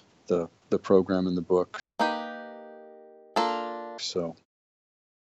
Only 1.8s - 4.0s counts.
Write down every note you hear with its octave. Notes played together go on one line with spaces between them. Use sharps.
A#3 D#4 G4 B4
A#3 D4 F4 A4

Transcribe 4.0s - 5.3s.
So.